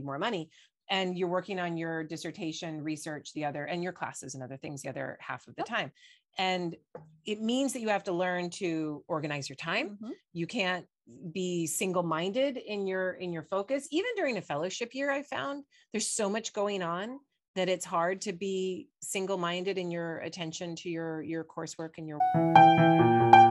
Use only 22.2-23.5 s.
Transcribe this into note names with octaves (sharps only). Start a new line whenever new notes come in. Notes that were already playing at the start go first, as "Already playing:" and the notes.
Already playing: F#5
E3
E3 G5
E3
A#2
A#2
G5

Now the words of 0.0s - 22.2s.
more money and you're working on your dissertation research the other and your classes and other things the other half of the time and it means that you have to learn to organize your time Mhm. you can't be single-minded in your in your focus even during a fellowship year i found there's so much going on that it's hard to be single-minded in your attention to your your coursework and your